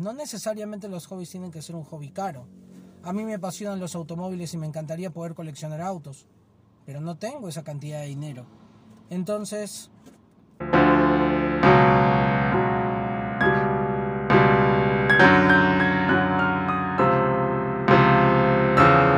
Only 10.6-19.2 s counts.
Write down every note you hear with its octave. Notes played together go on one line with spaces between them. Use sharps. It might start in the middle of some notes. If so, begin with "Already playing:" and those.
Already playing: D2 D3 F3
D2 D3 F3
C#2 B2 F#3
C#2 B2 F#3
C#2 B2 G3 G#6
C#2 B2 G3
G#6
F#2 D3 F#3 G6
G6
G#6
F#2 D3 F#3 F#6
F6
D#6
C#2 C3 F3 E6
C#2 C3 F3
E2 C#3 F3 E6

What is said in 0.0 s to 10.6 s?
No necesariamente los hobbies tienen que ser un hobby caro. A mí me apasionan los automóviles y me encantaría poder coleccionar autos, pero no tengo esa cantidad de dinero. Entonces,